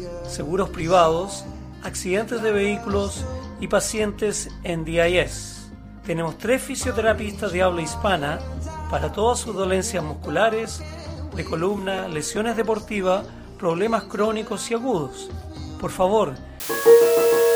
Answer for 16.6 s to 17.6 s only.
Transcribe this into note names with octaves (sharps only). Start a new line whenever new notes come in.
C#5
A#4
E5
E5
C#5